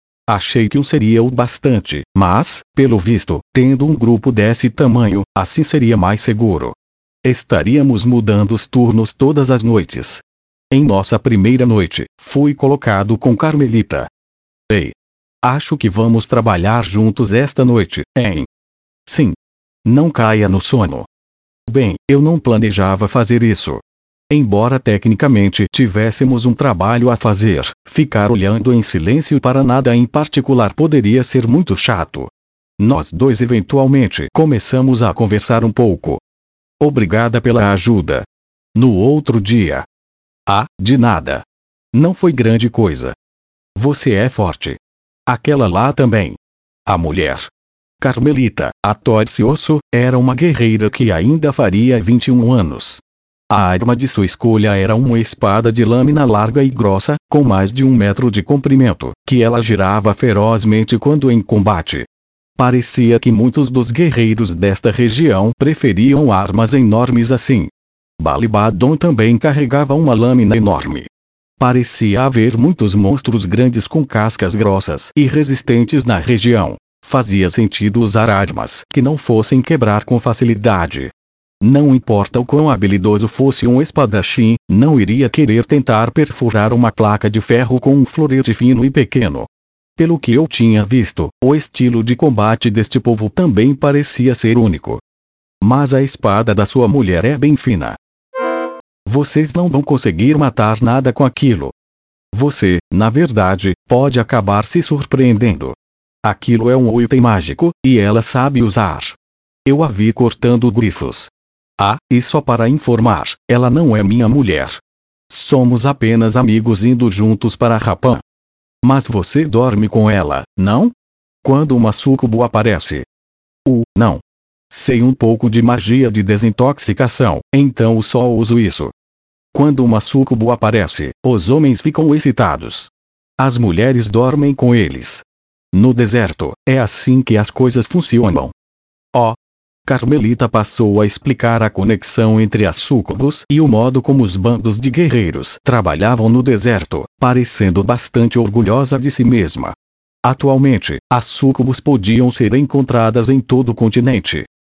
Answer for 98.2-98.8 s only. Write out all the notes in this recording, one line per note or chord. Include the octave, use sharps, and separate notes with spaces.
B3 E4 A#4 C5